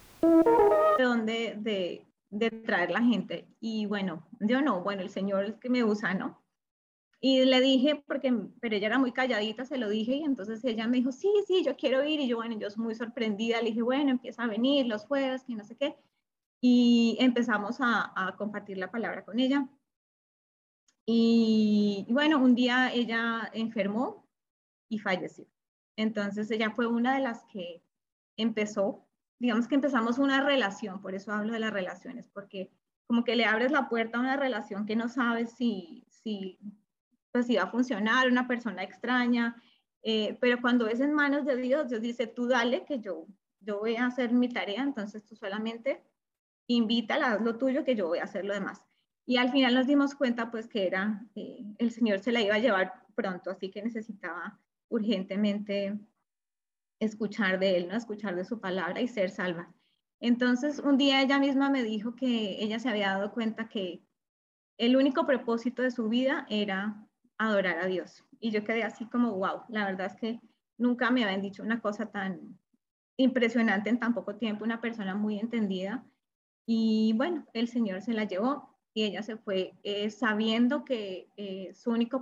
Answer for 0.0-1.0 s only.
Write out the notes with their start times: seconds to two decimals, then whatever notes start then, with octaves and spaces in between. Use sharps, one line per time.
0.23 E4
0.46 A#4
0.59 G#4
0.71 D#5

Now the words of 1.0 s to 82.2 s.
don de, de, traer la gente. Y bueno, yo no, bueno, el Señor es que me usa, ¿no? Y le dije, porque, pero ella era muy calladita, se lo dije, y entonces ella me dijo, sí, sí, yo quiero ir, y yo, bueno, yo soy muy sorprendida, le dije, bueno, empieza a venir los jueves, que no sé qué, y empezamos a, compartir la palabra con ella. Y, y bueno, un día ella enfermó y falleció. Entonces ella fue una de las que empezó, digamos que empezamos una relación, por eso hablo de las relaciones, porque como que le abres la puerta a una relación que no sabes si, si, pues, si va a funcionar, una persona extraña, eh, pero cuando es en manos de Dios, Dios dice, tú dale, que yo, yo voy a hacer mi tarea, entonces tú solamente invítala, haz lo tuyo, que yo voy a hacer lo demás. Y al final nos dimos cuenta pues que era, eh, el Señor se la iba a llevar pronto, así que necesitaba urgentemente escuchar de Él, ¿no? Escuchar de su palabra y ser salva. Entonces, un día ella misma me dijo que ella se había dado cuenta que el único propósito de su vida era adorar a Dios. Y yo quedé así como, wow, la verdad es que nunca me habían dicho una cosa tan impresionante en tan poco tiempo, una persona muy entendida. Y bueno, el Señor se la llevó y ella se fue eh, sabiendo que eh, su único